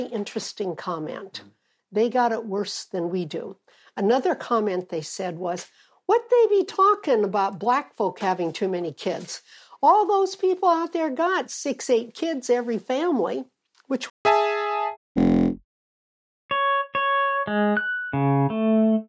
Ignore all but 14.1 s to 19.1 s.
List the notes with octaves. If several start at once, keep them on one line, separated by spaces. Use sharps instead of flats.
G#4 E5 G#5 A5
F1
C#5
C#5
G#3
F#6
C#3
A3